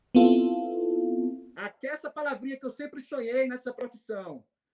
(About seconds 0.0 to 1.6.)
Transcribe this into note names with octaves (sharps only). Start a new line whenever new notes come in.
B3 C4 E4 F4 A4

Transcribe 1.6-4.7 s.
essa palavrinha que eu sempre sonhei nessa profissão,